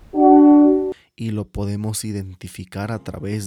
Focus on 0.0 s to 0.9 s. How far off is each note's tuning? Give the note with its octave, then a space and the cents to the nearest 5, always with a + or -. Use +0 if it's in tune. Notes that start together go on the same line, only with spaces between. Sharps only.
D4 +0 F#4 +25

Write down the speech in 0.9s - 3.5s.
y lo podemos identificar a través